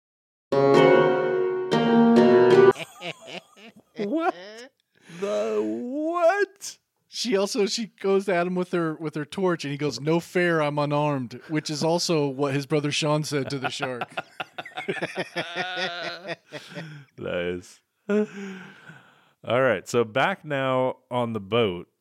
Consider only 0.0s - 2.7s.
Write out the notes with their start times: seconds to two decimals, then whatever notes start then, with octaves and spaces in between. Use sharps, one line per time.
0.52 C#3
0.74 F#4 A#4 C5 F#5
1.72 A#3 G5
2.16 B2 A#3
2.50 B3 G4 B4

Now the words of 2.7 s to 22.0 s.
what? The what? She also she goes at him with her with her torch, and he goes, "No fair, I'm unarmed," which is also what his brother Sean said to the shark. Nice. All right, so back now on the boat.